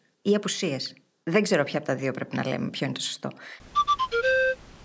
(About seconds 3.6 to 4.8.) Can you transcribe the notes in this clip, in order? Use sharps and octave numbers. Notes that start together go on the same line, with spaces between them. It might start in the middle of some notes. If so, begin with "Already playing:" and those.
D6
D6
C6
A#4
C5